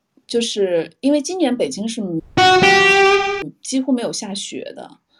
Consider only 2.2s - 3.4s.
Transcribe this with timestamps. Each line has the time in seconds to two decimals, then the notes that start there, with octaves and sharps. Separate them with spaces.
2.38 F#4
2.63 G4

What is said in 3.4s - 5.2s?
几乎没有下雪的，